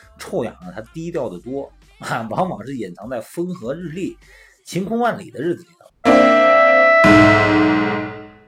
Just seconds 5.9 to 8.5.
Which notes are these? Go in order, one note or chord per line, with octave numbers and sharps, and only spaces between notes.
A#3 C4 D4 E5
B1 G#2